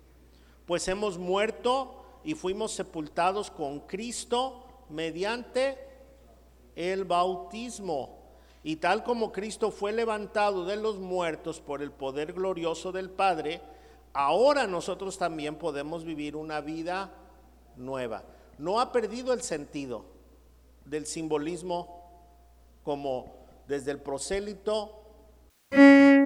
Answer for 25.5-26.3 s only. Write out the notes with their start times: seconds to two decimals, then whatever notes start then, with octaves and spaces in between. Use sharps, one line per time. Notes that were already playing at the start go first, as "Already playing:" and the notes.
25.74 C#4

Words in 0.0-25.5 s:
pues hemos muerto y fuimos sepultados con Cristo mediante el bautismo. Y tal como Cristo fue levantado de los muertos por el poder glorioso del Padre, ahora nosotros también podemos vivir una vida nueva. No ha perdido el sentido del simbolismo como desde el prosélito,